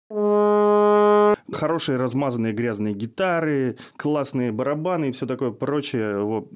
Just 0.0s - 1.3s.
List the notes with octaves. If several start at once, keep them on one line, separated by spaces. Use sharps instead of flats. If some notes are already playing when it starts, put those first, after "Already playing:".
G#3